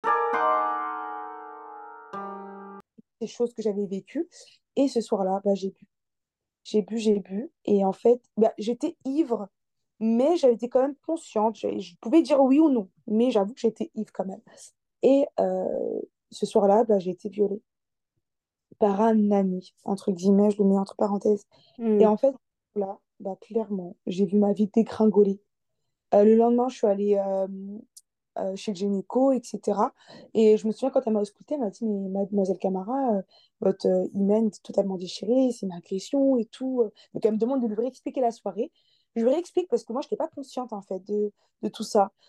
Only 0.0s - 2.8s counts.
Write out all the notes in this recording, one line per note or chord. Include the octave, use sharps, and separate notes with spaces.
A4 A#4 D5 G#5
D#4 F#5 C6 D6
G3